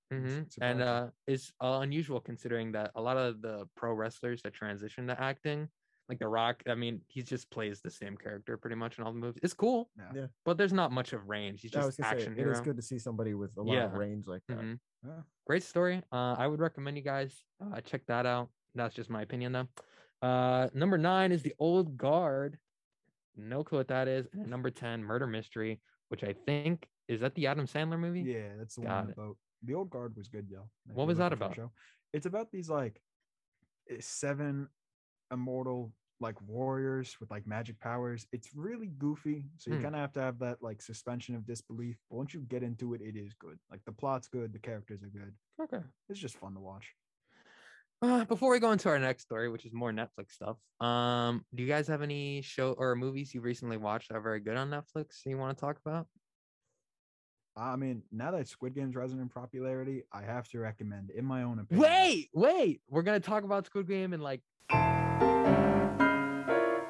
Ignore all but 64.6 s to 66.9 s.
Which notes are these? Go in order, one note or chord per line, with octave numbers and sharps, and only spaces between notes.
E1 E3 A5 C6 D7 E7
C4 G4 A#4 F5 A5
G1 G#2 G3 C#4 D5 E5
C#3 D#5 B5 F6 G6 C7
E4 F4 A#4 C#5 D5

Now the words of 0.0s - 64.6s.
It was hmm And uh, it's uh, unusual considering that a lot of the pro wrestlers that transition to acting, like The Rock, I mean, he just plays the same character pretty much in all the movies. It's cool, Yeah. Yeah. but there's not much of range. He's just gonna say action it is good to see somebody with a lot of range like that. Mhm. Yeah. Great story. Uh, I would recommend you guys uh, check that out. That's just my opinion, though. Uh, number nine is the Old Guard. No clue what that is. And number ten, Murder Mystery, which I think is that the Adam Sandler movie. Yeah, that's the Got one on the it. boat. The old guard was good, yo. if What was that about? show. It's about these like eh, seven immortal like warriors with like magic powers. It's really goofy, so you Hmm. kind of have to have that like suspension of disbelief. But once you get into it, it is good. Like the plot's good, the characters are good. Okay. It's just fun to watch. Uh, before we go into our next story, which is more Netflix stuff, um, do you guys have any show or movies you recently watched that are very good on Netflix you want to talk about? I mean, now that Squid Game's rising in popularity, I have to recommend, in my own opinion. Wait, wait, we're gonna talk about Squid Game in like